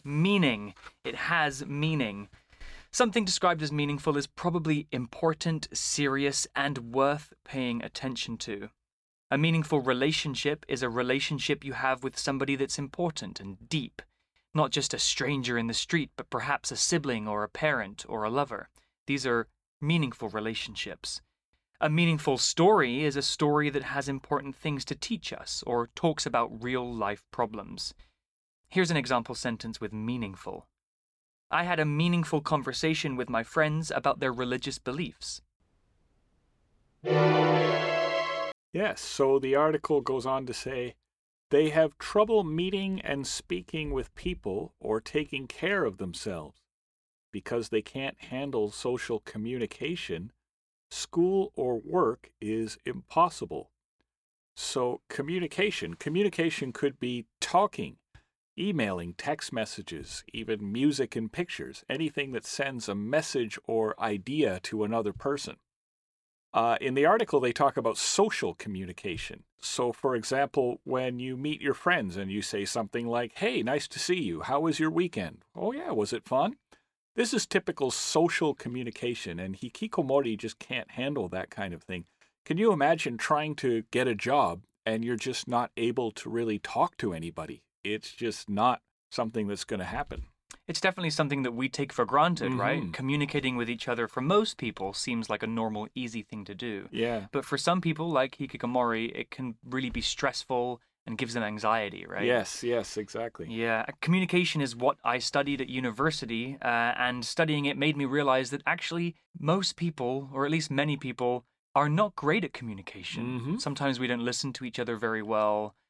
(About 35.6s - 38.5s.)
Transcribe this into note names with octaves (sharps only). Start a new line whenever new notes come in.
D#3 F4 F#4 A4 B4 D5
C#5 E5 C6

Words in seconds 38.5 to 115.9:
Yes. So the article goes on to say they have trouble meeting and speaking with people or taking care of themselves. Because they can't handle social communication, school or work is impossible. So, communication. Communication could be talking, emailing, text messages, even music and pictures, anything that sends a message or idea to another person. Uh, in the article, they talk about social communication. So, for example, when you meet your friends and you say something like, Hey, nice to see you. How was your weekend? Oh, yeah, was it fun? This is typical social communication, and Hikikomori just can't handle that kind of thing. Can you imagine trying to get a job and you're just not able to really talk to anybody? It's just not something that's going to happen. It's definitely something that we take for granted, right? Mhm. Communicating with each other for most people seems like a normal, easy thing to do. Yeah. But for some people, like Hikikomori, it can really be stressful and gives them anxiety, right? Yes, yes, exactly. Yeah, communication is what I studied at university, uh, and studying it made me realize that actually most people, or at least many people, are not great at communication. Mhm. Sometimes we don't listen to each other very well.